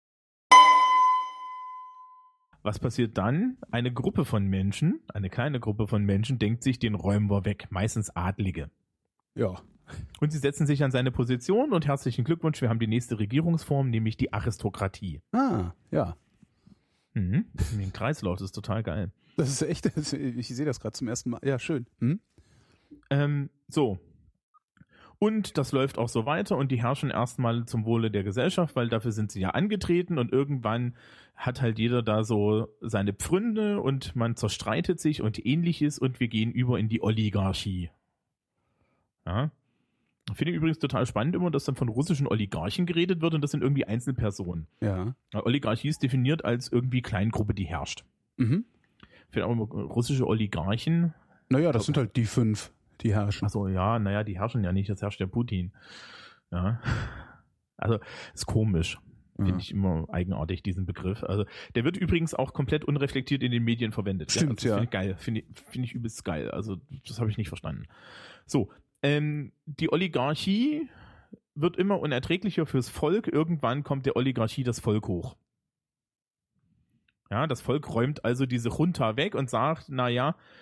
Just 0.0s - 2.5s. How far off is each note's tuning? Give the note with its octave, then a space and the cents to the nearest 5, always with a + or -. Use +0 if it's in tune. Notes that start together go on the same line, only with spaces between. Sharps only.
B5 +45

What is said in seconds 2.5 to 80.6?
Was passiert dann? Eine Gruppe von Menschen, eine kleine Gruppe von Menschen denkt sich, den räumen wir weg, meistens Adlige. Ja. Und sie setzen sich an seine Position und herzlichen Glückwunsch, wir haben die nächste Regierungsform, nämlich die Aristokratie. Ah, ja. Mhm. Ein Kreislauf, das ist total geil. Das ist echt, ich sehe das gerade zum ersten Mal. Ja, schön. Hm? Ähm, so, und das läuft auch so weiter und die herrschen erstmal zum Wohle der Gesellschaft, weil dafür sind sie ja angetreten und irgendwann hat halt jeder da so seine Pfründe und man zerstreitet sich und ähnliches und wir gehen über in die Oligarchie. Ja. Finde ich übrigens total spannend immer, dass dann von russischen Oligarchen geredet wird und das sind irgendwie Einzelpersonen. Ja. Ja, Oligarchie ist definiert als irgendwie Kleingruppe, die herrscht. Mhm. Finde auch immer russische Oligarchen. Naja, das sind halt die fünf, die herrschen. Also ja, naja, die herrschen ja nicht, das herrscht der Putin. Ja. Also ist komisch. Finde Ja. ich immer eigenartig, diesen Begriff. Also der wird übrigens auch komplett unreflektiert in den Medien verwendet. Stimmt, also, ja. Finde ich geil. Finde ich, finde ich übelst geil. Also das habe ich nicht verstanden. So, ähm, die Oligarchie wird immer unerträglicher fürs Volk. Irgendwann kommt der Oligarchie das Volk hoch. Ja, das Volk räumt also diese Junta weg und sagt, na ja,